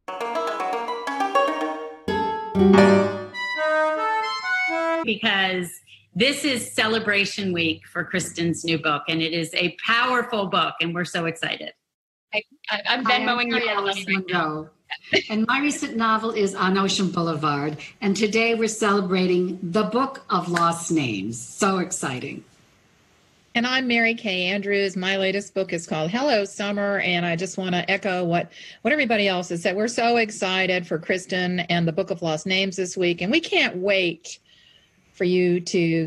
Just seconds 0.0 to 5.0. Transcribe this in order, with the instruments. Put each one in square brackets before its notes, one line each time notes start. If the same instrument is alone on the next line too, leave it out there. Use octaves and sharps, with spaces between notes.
[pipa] F#3
A#3
E4
G#3
F#3
A#3
B5
C#4
G4
C#5
D#4
D#3
[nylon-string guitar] G#4 A4
G3 F#4
[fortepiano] G#2 D5
[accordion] B5
D#4
A4
C6
F#5
E4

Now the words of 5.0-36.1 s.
because this is celebration week for Kristin's new book, and it is a powerful book, and we're so excited. I, am Venmoing you. Alice Monroe. and my recent novel is On Ocean Boulevard. And today we're celebrating the Book of Lost Names. So exciting. And I'm Mary Kay Andrews. My latest book is called Hello Summer, and I just want to echo what what everybody else has said. We're so excited for Kristin and the Book of Lost Names this week, and we can't wait for you to